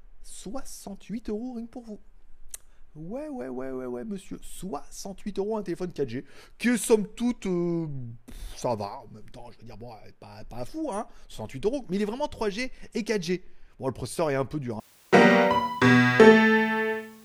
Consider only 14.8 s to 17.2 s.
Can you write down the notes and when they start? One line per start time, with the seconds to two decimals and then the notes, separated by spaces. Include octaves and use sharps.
15.13 F#3 G3 A#3 B3
15.51 B5
15.82 B2
16.20 A3 A4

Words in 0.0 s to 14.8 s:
68 euros rien pour vous. Ouais, ouais, ouais, ouais, ouais, monsieur. 68 euros un téléphone 4G, qui somme toute, euh, ça va. En même temps, je veux dire, bon, pas, pas fou, hein. 68 euros, mais il est vraiment 3G et 4G. Bon, le processeur est un peu dur.